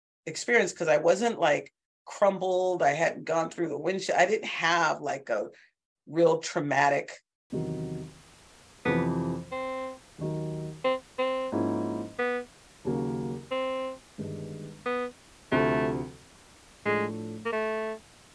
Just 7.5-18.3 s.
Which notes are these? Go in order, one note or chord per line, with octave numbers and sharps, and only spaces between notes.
E2 C3 D#3 F#3
F2 C3 E3 B3
C4
D#2 D#3 F#3
C4
C4
G#2 F3 A#3 C#4 E4
B3
D#2 C#3 F#3 A#3
C4
G1 G2 D#3 G#3
B3
D2 C3 F3 A3
A2 F3 G#3 A3 D4
A#3
A3